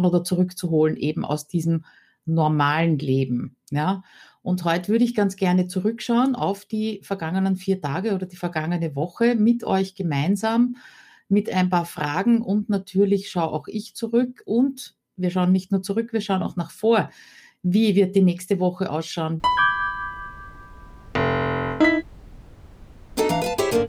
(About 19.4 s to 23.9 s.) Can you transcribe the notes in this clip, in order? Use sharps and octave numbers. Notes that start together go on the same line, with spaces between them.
B5
D6 G6 G#6
F1
D#4 E4 B6
B3 D4 D#4 F#4 A4 D#5
E3 D4 F5 A#5
B4 F5 A5
E4 G4 G#4 C5 C#5 E5
G#2 D3 D#3 A3 A#3 D4